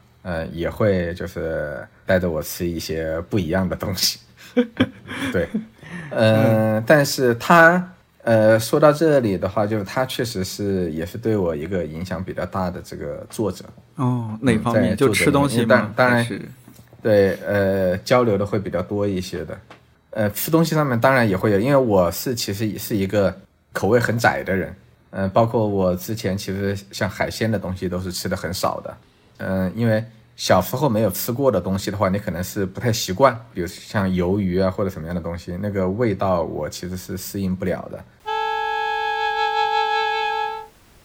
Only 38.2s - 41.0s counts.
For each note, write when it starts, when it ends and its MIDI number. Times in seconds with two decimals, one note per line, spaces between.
38.27 40.64 69
38.27 40.64 80